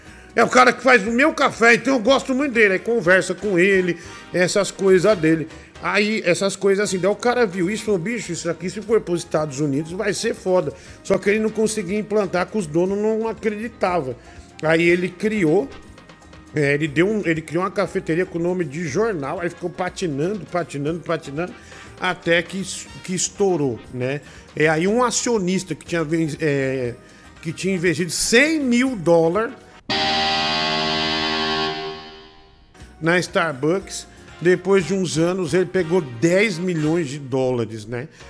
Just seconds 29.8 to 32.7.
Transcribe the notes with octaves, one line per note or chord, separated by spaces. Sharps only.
D#4 G4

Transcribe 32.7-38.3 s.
na Starbucks. Depois de uns anos, ele pegou 10 milhões de dólares, né?